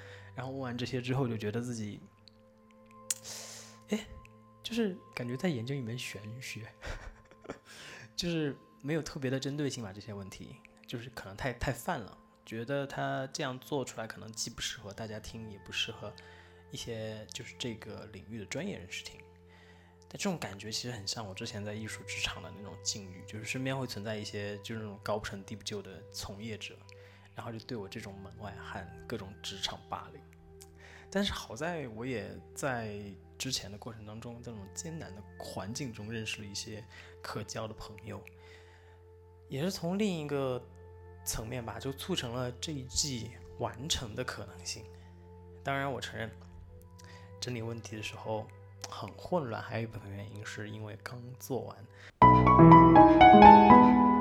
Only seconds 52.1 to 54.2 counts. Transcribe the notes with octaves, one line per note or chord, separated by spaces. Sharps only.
B1 B5
C#6
E3
B5
D#4 G#5
F#5
G#3
G#5
A5
B3 B5